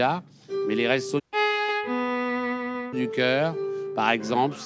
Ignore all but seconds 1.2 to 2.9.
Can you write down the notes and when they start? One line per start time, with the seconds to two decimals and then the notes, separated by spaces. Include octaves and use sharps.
1.35 G#4
1.87 B3